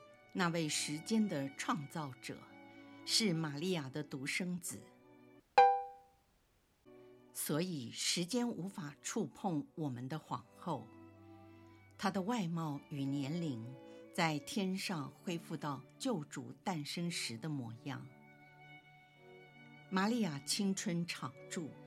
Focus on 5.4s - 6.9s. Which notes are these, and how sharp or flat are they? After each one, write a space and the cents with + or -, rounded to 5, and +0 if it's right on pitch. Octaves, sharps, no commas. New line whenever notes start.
B4 +0 G5 +20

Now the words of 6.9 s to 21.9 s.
所以，时间无法触碰我们的皇后。她的外貌与年龄，在天上恢复到救主诞生时的模样。玛利亚青春常驻，